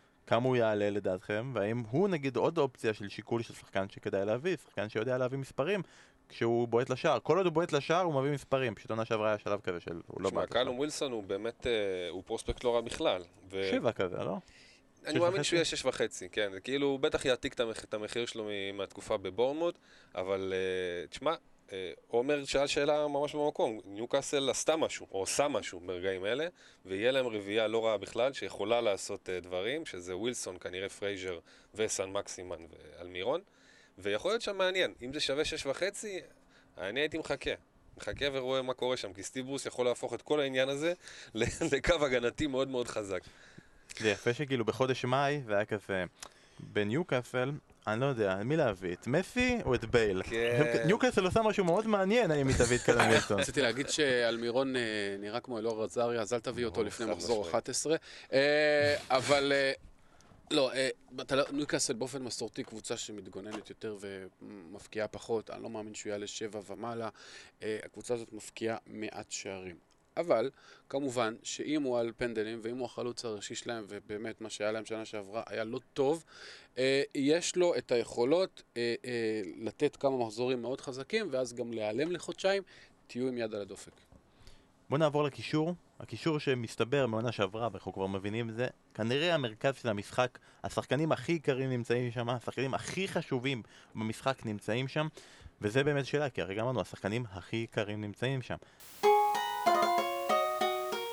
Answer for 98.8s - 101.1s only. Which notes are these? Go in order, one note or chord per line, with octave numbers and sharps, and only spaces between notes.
G#4 C#6
B4 A#5
F4 F5
D#5
F5
C#5
F#4 D#5
F#4 D#5
A#4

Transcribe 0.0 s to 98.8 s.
כמה הוא יעלה לדעתכם, והאם הוא נגיד עוד אופציה של שיקול של שחקן שכדאי להביא, שחקן שיודע להביא מספרים כשהוא בועט לשער. כל עוד הוא בועט לשער הוא מביא מספרים, פשוט עונה שעברה היה שלב כזה של הוא לא תשמע, בעט קלום לשער. ווילסון הוא באמת, אה, הוא prospect לא רע בכלל. ו- שבע כזה, לא? אני מאמין? שהוא יהיה שש וחצי, כן. כאילו, הוא בטח יעתיק את המח- את המחיר שלו מהתקופה בבורנמוט, אבל אה, תשמע, עומר שאל שאלה ממש במקום, ניוקאסל עשתה משהו, או עושה משהו ברגעים אלה, ויהיה להם רביעייה לא רעה בכלל, שיכולה לעשות אה, דברים, שזה ווילסון, כנראה פרייזר וסן מקסימן ואלמירון, ויכול להיות שם מעניין, אם זה שווה שש וחצי, אני הייתי מחכה. מחכה ורואה מה קורה שם, כי סטיב ברוס יכול להפוך את כל העניין הזה לקו הגנתי מאוד מאוד חזק. זה יפה שכאילו בחודש מאי זה היה כזה בניוקאסל, אני לא יודע, מי להביא? את מסי או את בייל? כן. ניוקאסל עושה משהו מאוד מעניין האם היא תביא את קלום ווילסון. רציתי להגיד שעלמירון אה, נראה כמו אלאור עזריה, אז אל תביא אותו לפני מחזור משמעית. 11. אה, אבל אה, לא, אתה לא- ניוקאסל באופן מסורתי קבוצה שמתגוננת יותר ומפקיעה פחות, אני לא מאמין שהוא יעלה שבע ומעלה. הקבוצה הזאת מפקיעה מעט שערים. אבל, כמובן, שאם הוא על פנדלים, ואם הוא החלוץ הראשי שלהם, ובאמת מה שהיה להם שנה שעברה היה לא טוב, אה, יש לו את היכולות אה, אה, לתת כמה מחזורים מאוד חזקים, ואז גם להיעלם לחודשיים, תהיו עם יד על הדופק. בוא נעבור לקישור. הקישור שמסתבר מעונה שעברה, ואנחנו כבר מבינים את זה, כנראה המרכז של המשחק, השחקנים הכי יקרים נמצאים שם, השחקנים הכי חשובים במשחק נמצאים שם, וזה באמת שאלה, כי הרגע אמרנו, השחקנים הכי יקרים נמצאים שם.